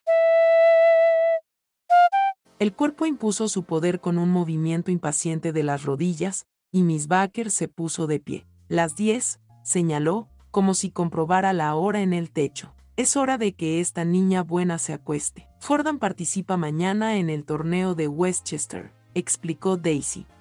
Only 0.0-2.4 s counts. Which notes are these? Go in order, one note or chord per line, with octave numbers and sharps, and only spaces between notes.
E5
F5
G5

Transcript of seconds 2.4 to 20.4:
El cuerpo impuso su poder con un movimiento impaciente de las rodillas, y Miss Baker se puso de pie. Las diez, señaló, como si comprobara la hora en el techo. Es hora de que esta niña buena se acueste. Jordan participa mañana en el torneo de Westchester, explicó Daisy.